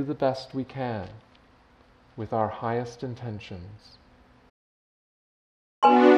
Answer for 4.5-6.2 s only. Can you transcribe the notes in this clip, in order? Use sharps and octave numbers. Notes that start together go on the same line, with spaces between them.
B3 D4 F#4 B4 G#5 C6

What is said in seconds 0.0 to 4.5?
the best we can with our highest intentions